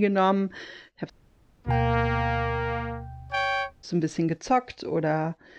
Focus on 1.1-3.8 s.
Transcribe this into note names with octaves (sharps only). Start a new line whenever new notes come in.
D2 B2 A#3 G5
C#5 G5